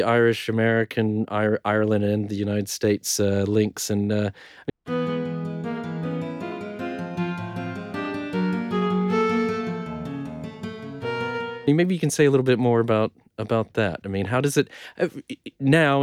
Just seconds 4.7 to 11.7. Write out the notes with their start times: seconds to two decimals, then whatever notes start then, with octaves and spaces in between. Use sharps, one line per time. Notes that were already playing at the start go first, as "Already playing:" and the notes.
4.87 E3 B3
5.07 G#3
5.25 E3
5.45 G#3
5.64 G#3 A#3
5.83 E3
6.03 B3 C#4
6.21 E4
6.40 G#3 F4
6.61 G#3
6.79 C4 F4
6.99 F3
7.17 F3 F4
7.37 A2
7.56 C4 F4
7.75 G#3
7.94 D4 G4
8.14 D4
8.33 F#3 A#4
8.53 A#3
8.71 F#3 G#4
8.90 F#3
9.10 A#3 A4
9.29 A#3
9.48 A3
9.67 F3
9.86 D#2
10.05 C#3
10.25 D#2
10.44 A3
10.63 A3
10.82 C#3
11.02 B2 A#4
11.20 B3
11.40 B3